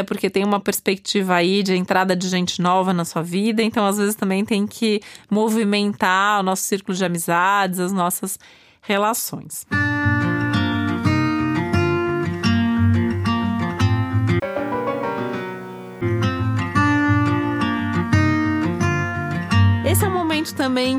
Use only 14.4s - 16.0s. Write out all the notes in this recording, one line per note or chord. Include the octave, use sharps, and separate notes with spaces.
G3 C#5
A#2 D4 D5
A#3 B4 B5
C#4 C#5 C#6
G3 A#4 A#5
B2
F#3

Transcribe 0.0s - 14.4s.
porque tem uma perspectiva aí de entrada de gente nova na sua vida, então às vezes também tem que movimentar o nosso círculo de amizades, as nossas relações. Esse